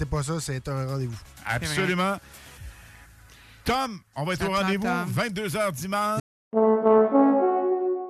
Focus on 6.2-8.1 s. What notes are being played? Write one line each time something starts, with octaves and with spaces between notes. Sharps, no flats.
A3
A3
C#4
F#4
F#4